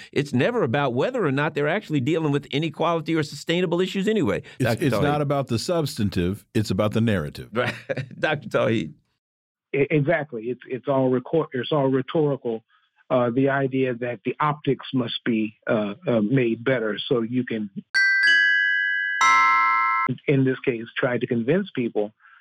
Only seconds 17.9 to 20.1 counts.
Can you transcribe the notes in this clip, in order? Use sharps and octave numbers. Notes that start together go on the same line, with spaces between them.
G6 B6
G#6 F#7
A#5 C6 E6 B6 C7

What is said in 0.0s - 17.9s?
It's never about whether or not they're actually dealing with inequality or sustainable issues anyway. It's, it's not about the substantive, it's about the narrative. Right. Dr. Tauheed. Exactly. It's, it's, all, record, it's all rhetorical. Uh, the idea that the optics must be uh, uh, made better so you can,